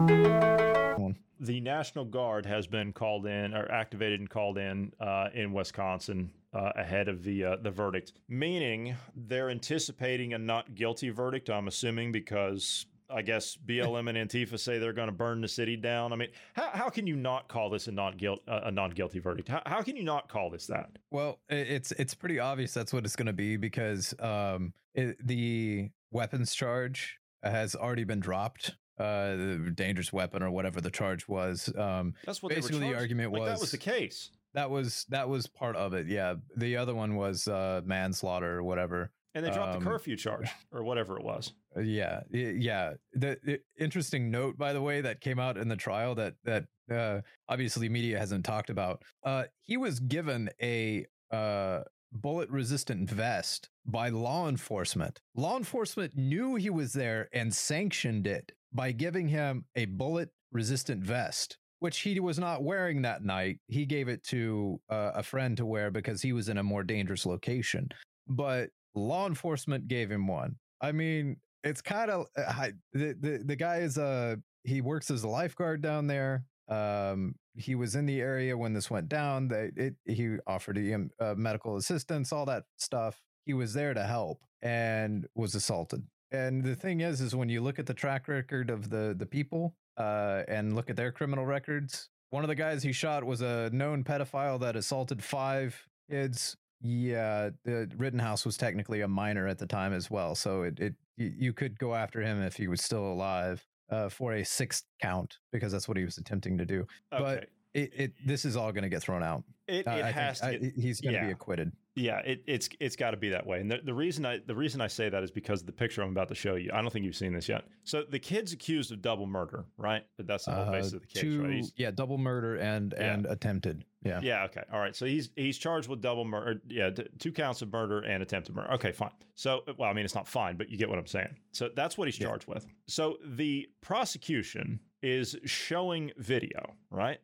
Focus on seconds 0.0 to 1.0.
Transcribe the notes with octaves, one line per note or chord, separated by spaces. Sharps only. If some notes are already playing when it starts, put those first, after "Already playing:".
Already playing: E3
G#4
A3
A3
A3
C#4